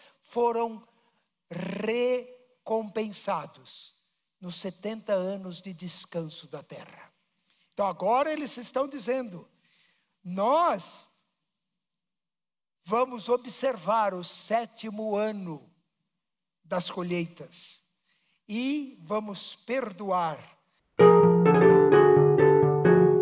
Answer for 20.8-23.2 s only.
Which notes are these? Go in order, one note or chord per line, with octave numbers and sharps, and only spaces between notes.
F3 G#4 A#4
F3
D3 A4
G#4
G4 A4
D3
D3 F#4 G#4
D3
D3 G4 A4
D3
F3 F#4 G#4